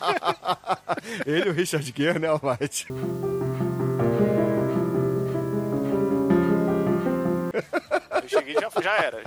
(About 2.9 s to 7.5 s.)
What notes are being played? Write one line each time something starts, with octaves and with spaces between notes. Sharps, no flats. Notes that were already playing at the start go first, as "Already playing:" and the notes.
Already playing: C3
F3
G4
C3
F3
C3
A#2
G#3
E4
C3
F3
C3
G#3
E4
G#3
C#3
G3
C#3
F3
G#3
G4
F3
C4
F3